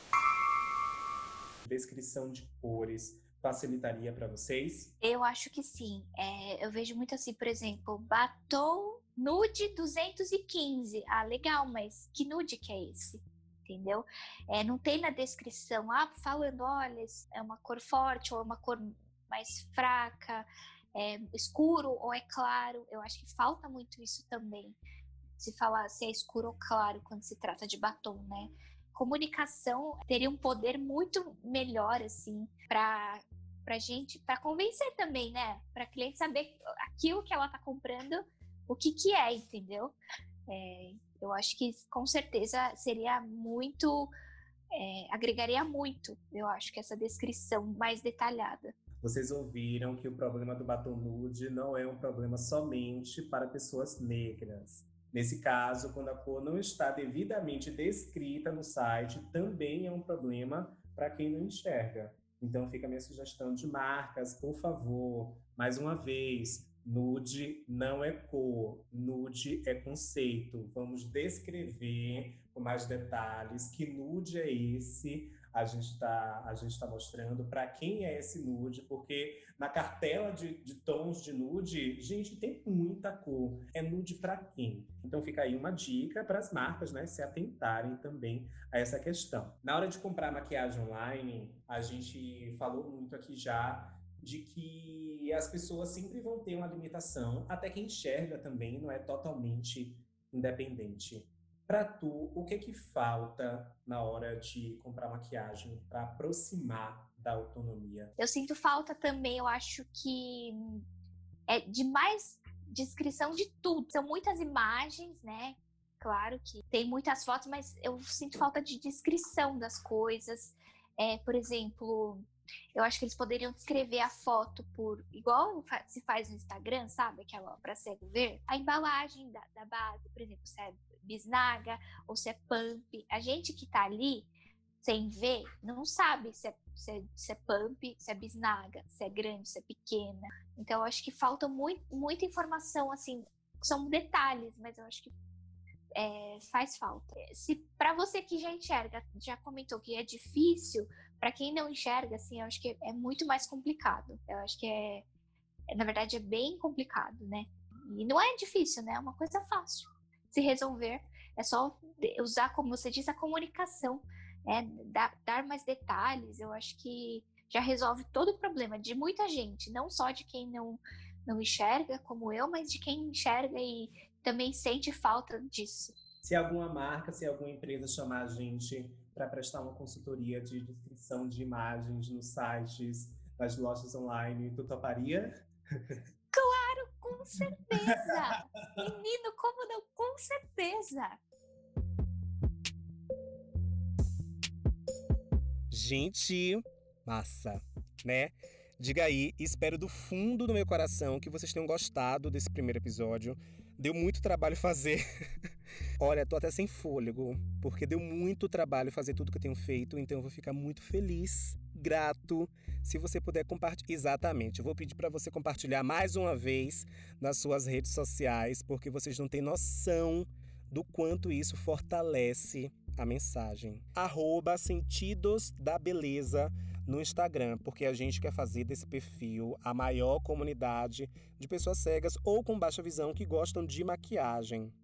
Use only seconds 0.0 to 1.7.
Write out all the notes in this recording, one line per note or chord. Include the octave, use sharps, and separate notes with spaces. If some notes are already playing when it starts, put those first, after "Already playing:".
C#6 D6 E6 C7 D7